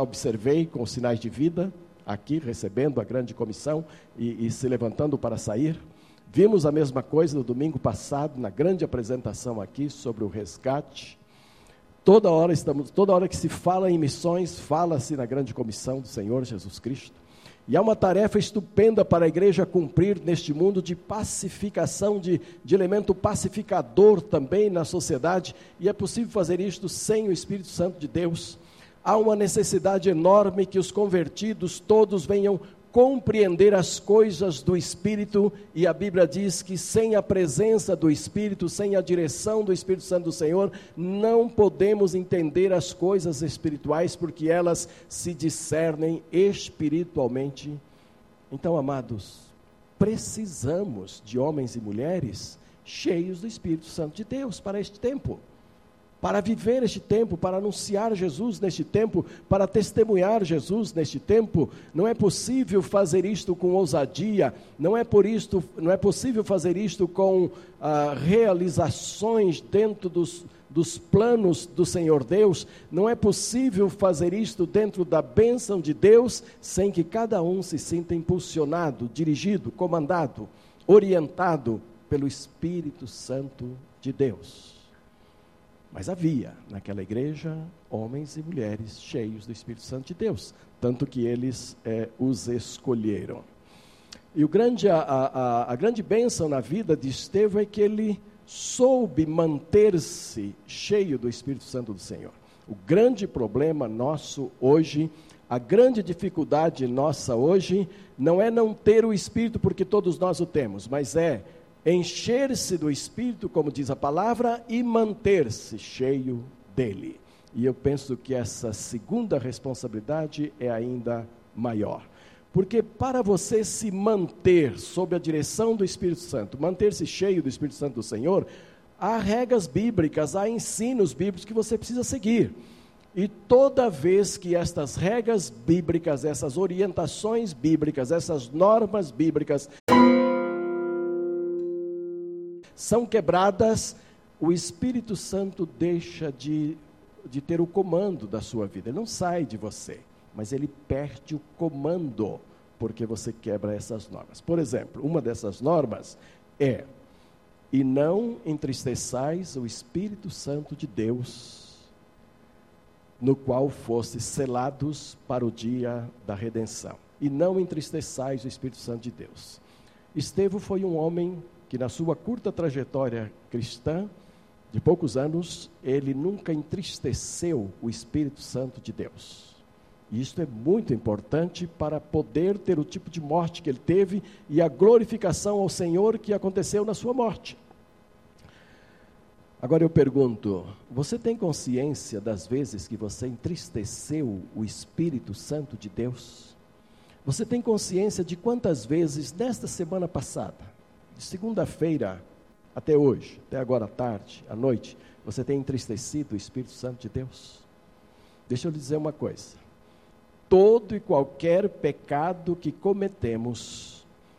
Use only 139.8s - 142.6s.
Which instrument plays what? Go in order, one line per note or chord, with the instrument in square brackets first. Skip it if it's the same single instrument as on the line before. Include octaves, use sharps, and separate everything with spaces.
[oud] F3 G#3 [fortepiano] B3 B5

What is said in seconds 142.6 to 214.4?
são quebradas, o Espírito Santo deixa de, de ter o comando da sua vida. Ele não sai de você, mas ele perde o comando porque você quebra essas normas. Por exemplo, uma dessas normas é: e não entristeçais o Espírito Santo de Deus, no qual fostes selados para o dia da redenção. E não entristeçais o Espírito Santo de Deus. Estevão foi um homem que, na sua curta trajetória cristã, de poucos anos, ele nunca entristeceu o Espírito Santo de Deus. E isto é muito importante para poder ter o tipo de morte que ele teve e a glorificação ao Senhor que aconteceu na sua morte. Agora eu pergunto: você tem consciência das vezes que você entristeceu o Espírito Santo de Deus? Você tem consciência de quantas vezes nesta semana passada, de segunda-feira até hoje, até agora à tarde, à noite, você tem entristecido o Espírito Santo de Deus? Deixa eu lhe dizer uma coisa. Todo e qualquer pecado que cometemos,